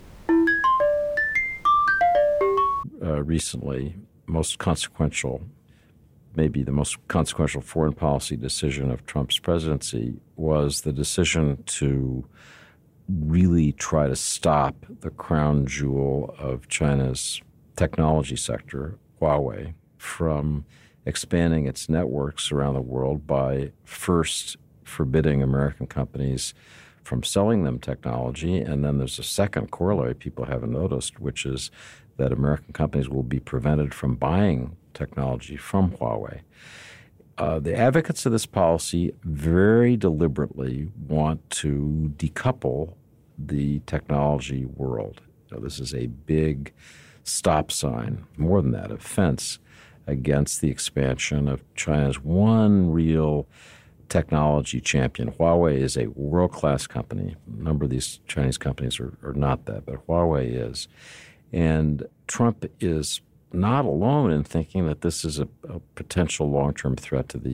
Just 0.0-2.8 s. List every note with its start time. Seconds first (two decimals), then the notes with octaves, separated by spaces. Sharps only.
0.29 E4
0.47 G#6
0.64 C6
0.80 D5
1.17 A6
1.35 C7
1.65 D6
1.88 G6
2.01 F5
2.15 D5
2.41 G4
2.57 C#6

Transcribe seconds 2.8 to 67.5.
uh, recently, most consequential, maybe the most consequential foreign policy decision of Trump's presidency was the decision to really try to stop the crown jewel of China's technology sector, Huawei, from expanding its networks around the world by first forbidding American companies from selling them technology. And then there's a second corollary people haven't noticed, which is that American companies will be prevented from buying technology from Huawei. Uh, the advocates of this policy very deliberately want to decouple the technology world. Now, this is a big stop sign, more than that, a fence against the expansion of China's one real technology champion. Huawei is a world class company. A number of these Chinese companies are, are not that, but Huawei is. And Trump is not alone in thinking that this is a, a potential long term threat to the